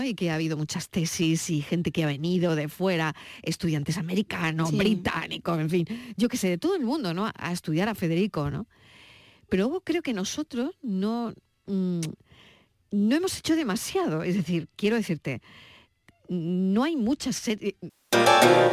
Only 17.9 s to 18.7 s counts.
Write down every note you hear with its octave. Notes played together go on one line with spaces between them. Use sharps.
A#2 G3 G#3 A#3
A4 C#5 D5 G5 G#5
B2 D#3 F3 G3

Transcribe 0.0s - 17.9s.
Y que ha habido muchas tesis y gente que ha venido de fuera, estudiantes americanos, Sí. británicos, en fin, yo que sé, de todo el mundo, ¿no? A estudiar a Federico, ¿no? Pero luego creo que nosotros no, mm, no hemos hecho demasiado. Es decir, quiero decirte, no hay muchas series.